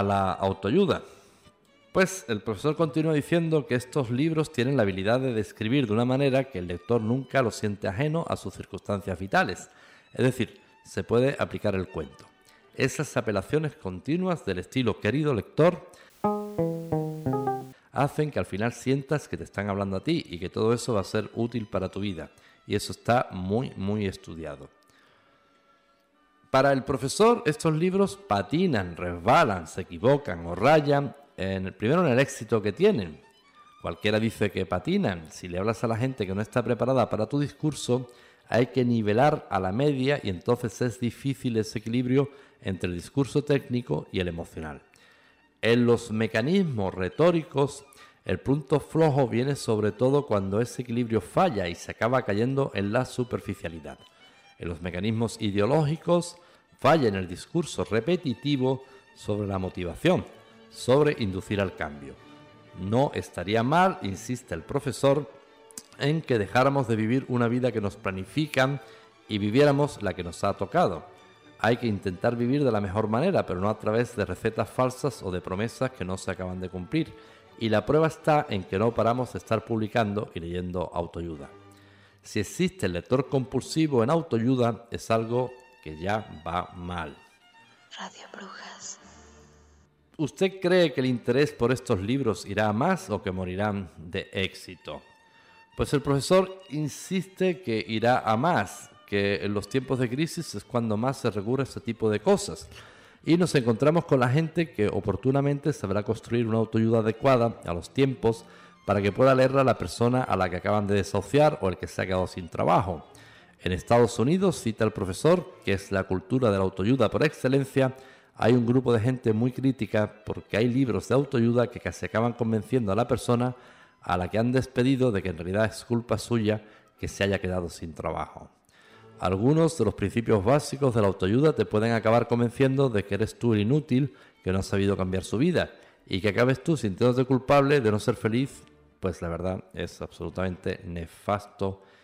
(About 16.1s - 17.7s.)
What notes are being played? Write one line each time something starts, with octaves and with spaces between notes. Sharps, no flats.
G#3 G#4
E3
D#3
C3
G#4
G4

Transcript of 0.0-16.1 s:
la autoayuda. Pues el profesor continúa diciendo que estos libros tienen la habilidad de describir de una manera que el lector nunca lo siente ajeno a sus circunstancias vitales. Es decir, se puede aplicar el cuento. Esas apelaciones continuas del estilo querido lector